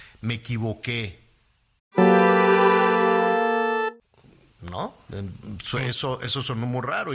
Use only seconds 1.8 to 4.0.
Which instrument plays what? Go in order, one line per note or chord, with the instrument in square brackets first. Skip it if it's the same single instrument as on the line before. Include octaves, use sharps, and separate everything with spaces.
[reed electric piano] F#3 [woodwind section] A#3 [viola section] G4 B4 [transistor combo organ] A4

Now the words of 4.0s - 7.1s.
¿no? Eso, eso sonó muy raro.